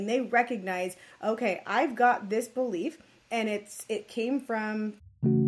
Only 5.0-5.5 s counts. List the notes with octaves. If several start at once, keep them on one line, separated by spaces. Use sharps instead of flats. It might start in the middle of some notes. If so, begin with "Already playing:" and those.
C#3 E3 A3 C#4 F#4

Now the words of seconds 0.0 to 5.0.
and they recognize, okay, I've got this belief and it's, it came from,